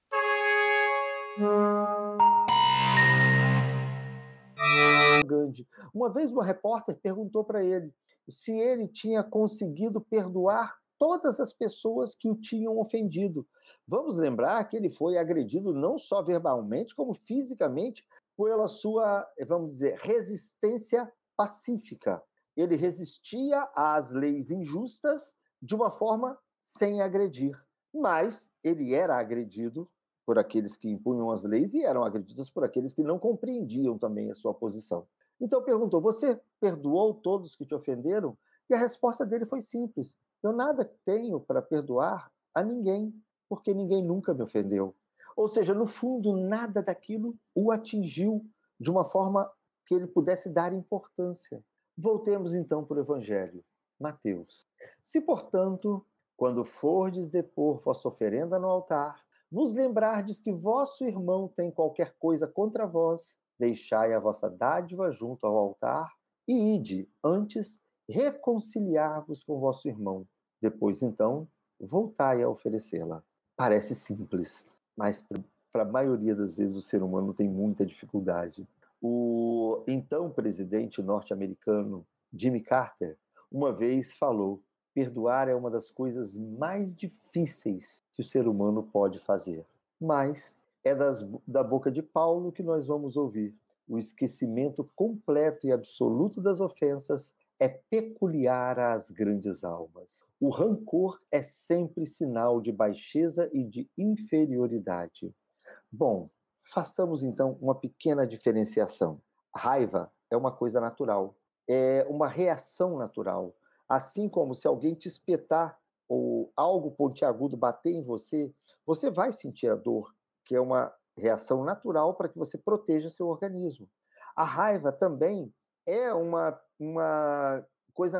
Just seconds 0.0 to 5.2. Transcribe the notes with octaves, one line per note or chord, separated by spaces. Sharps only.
G#4 C#5
G#3
A#5
C2 B5
A#6
D3 E5 D6 D#6 A#6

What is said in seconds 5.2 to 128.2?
Gandhi. Uma vez uma repórter perguntou para ele se ele tinha conseguido perdoar todas as pessoas que o tinham ofendido. Vamos lembrar que ele foi agredido não só verbalmente, como fisicamente, pela sua, vamos dizer, resistência pacífica. Ele resistia às leis injustas de uma forma sem agredir. Mas ele era agredido por aqueles que impunham as leis e eram agredidos por aqueles que não compreendiam também a sua posição. Então perguntou: Você perdoou todos que te ofenderam? E a resposta dele foi simples: Eu nada tenho para perdoar a ninguém, porque ninguém nunca me ofendeu. Ou seja, no fundo, nada daquilo o atingiu de uma forma que ele pudesse dar importância. Voltemos então para o Evangelho. Mateus. Se, portanto, quando fordes depor vossa oferenda no altar, vos lembrardes que vosso irmão tem qualquer coisa contra vós, deixai a vossa dádiva junto ao altar e ide, antes, reconciliar-vos com vosso irmão. Depois, então, voltai a oferecê-la. Parece simples, mas para a maioria das vezes o ser humano tem muita dificuldade. O então presidente norte-americano Jimmy Carter uma vez falou: perdoar é uma das coisas mais difíceis que o ser humano pode fazer. Mas é das, da boca de Paulo que nós vamos ouvir. O esquecimento completo e absoluto das ofensas é peculiar às grandes almas. O rancor é sempre sinal de baixeza e de inferioridade. Bom, façamos então uma pequena diferenciação. Raiva é uma coisa natural, é uma reação natural. Assim como se alguém te espetar ou algo pontiagudo bater em você, você vai sentir a dor, que é uma reação natural para que você proteja seu organismo. A raiva também é uma, uma coisa